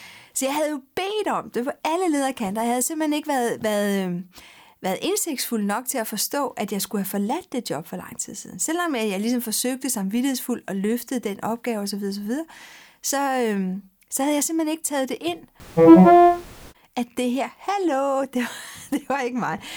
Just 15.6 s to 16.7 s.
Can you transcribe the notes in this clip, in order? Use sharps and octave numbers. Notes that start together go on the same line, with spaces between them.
E3
E4
F#3
F4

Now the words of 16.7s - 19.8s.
at det her, hallo, det var, det var ikke mig.